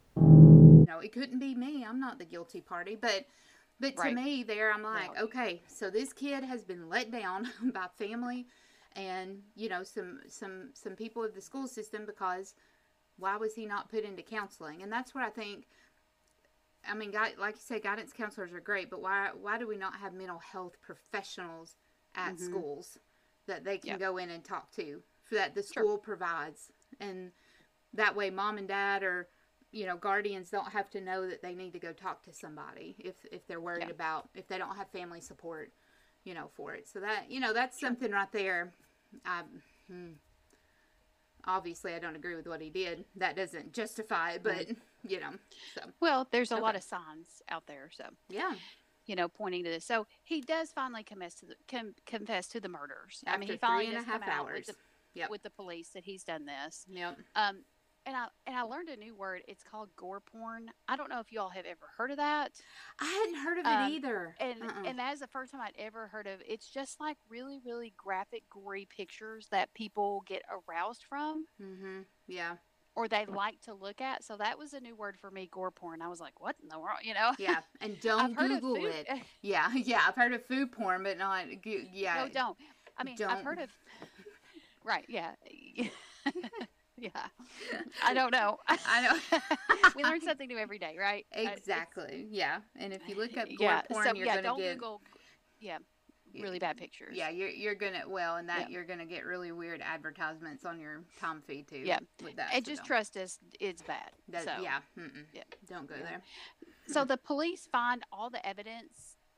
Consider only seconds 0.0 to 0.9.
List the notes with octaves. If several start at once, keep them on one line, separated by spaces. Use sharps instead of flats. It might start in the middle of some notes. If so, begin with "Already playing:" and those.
E1 D#3 E3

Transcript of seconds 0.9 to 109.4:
know, it couldn't be me. I'm not the guilty party, but, but to me, there, I'm like, Reality. okay, so this kid has been let down by family, and you know, some some some people of the school system because why was he not put into counseling? And that's where I think. I mean, like you said, guidance counselors are great, but why why do we not have mental health professionals at schools that they can Yeah. go in and talk to that the Sure. school provides, and that way, mom and dad or you know guardians don't have to know that they need to go talk to somebody if if they're worried Yeah. about if they don't have family support, you know, for it. So that you know that's something right there. I, hmm, obviously, I don't agree with what he did. That doesn't justify it, but you know. So Well, there's a lot of signs out there, so yeah, you know, pointing to this. So he does finally confess to the com, confess to the murders. I mean, After he finally three and a half hours. with the, Yep. with the police that he's done this. yep. Um, and I and I learned a new word. It's called gore porn. I don't know if you all have ever heard of that. I hadn't heard of it Um, either. And Uh-uh. and that is the first time I'd ever heard of. It's just like really really graphic, gory pictures that people get aroused from. mm-hmm. Yeah, or they like to look at. So that was a new word for me, gore porn. I was like, what in the world? You know? yeah. And don't Google it. Yeah, yeah. I've heard of food porn, but not. Yeah. no, don't. I mean, I've heard of. Right. Yeah. yeah. I don't know. I know. we learn something new every day, right? It's- exactly. Yeah. And if you look up gore yeah. porn, so you're yeah, gonna don't get. Google. Yeah. Really bad pictures. Yeah, you're you're gonna well, and that Yeah. you're gonna get really weird advertisements on your Tom feed too. Yeah. with that. And so just trust us, it's bad. That, so, yeah, mm-mm. Yeah. Don't go Yeah. there. So the police find all the evidence